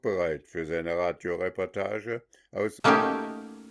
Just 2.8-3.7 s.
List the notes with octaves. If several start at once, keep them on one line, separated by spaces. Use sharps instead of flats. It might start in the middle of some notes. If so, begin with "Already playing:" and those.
A3 A#3 C#4 D#4 F#4 G4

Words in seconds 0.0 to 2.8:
bereit für seine Radioreportage aus